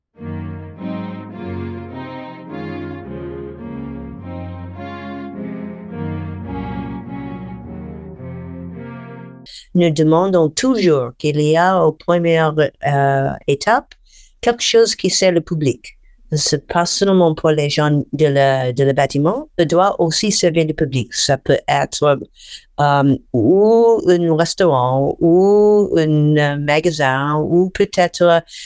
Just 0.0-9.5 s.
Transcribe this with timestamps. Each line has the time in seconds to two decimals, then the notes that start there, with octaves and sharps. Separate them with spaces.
0.18 F#2 D#3 A#3
0.75 G#2 F#3 C4 D#4
1.32 F#2 C#3 F#3 A#3 F4
1.90 C3 F3 C4 D#4
2.47 F#2 D#3 G#3 C#4 F4
3.03 D#2 C#3 F3 G#3
3.60 C#2 C#3 F3 A#3
4.17 F#2 F3 C4 D#4
4.75 C#3 G#3 C#4 F4
5.31 F2 C3 F3 G#3
5.88 F#2 D#3 F#3 A#3
6.46 C2 A#2 F#3 A#3 C#4
7.03 C2 A#2 F#3 C#4
7.60 D#2 C#3 F#3
8.16 F2 C3 F3
8.73 C3 F3 A#3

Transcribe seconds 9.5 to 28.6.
nous demandons toujours qu'il y a aux premières euh, étapes quelque chose qui sert le public c'est pas seulement pour les gens de le, de le bâtiment, doit aussi servir le public. Ça peut être um, ou un restaurant, ou un magasin, ou peut-être